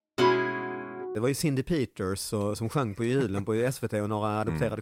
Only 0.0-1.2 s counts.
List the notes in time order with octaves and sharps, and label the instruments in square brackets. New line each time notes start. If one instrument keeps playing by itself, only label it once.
[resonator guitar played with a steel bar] B2 G#3 C#4 E4 G#4 [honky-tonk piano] F#4